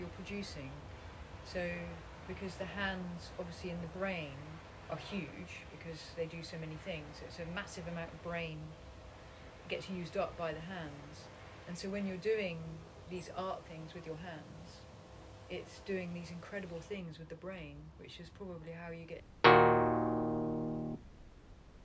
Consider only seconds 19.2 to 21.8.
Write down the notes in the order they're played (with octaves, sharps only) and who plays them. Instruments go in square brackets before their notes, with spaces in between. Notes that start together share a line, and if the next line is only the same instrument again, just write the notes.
[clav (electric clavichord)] D#2 A#2 D#3 F#4